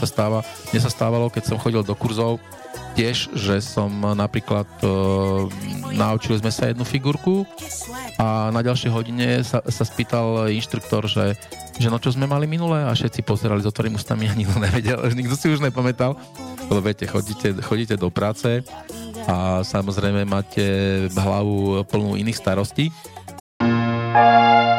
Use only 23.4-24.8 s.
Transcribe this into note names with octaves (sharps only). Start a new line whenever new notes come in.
A#2
A#3 D5 F5 G#5 C#6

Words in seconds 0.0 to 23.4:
stáva, mne sa stávalo, keď som chodil do kurzov, tiež, že som napríklad e, naučili sme sa jednu figurku a na ďalšej hodine sa, sa spýtal inštruktor, že, že no čo sme mali minulé a všetci pozerali s otvorým ústami a nikto nevedel, nikto si už nepamätal, lebo viete, chodíte, chodíte do práce a samozrejme máte hlavu plnú iných starostí.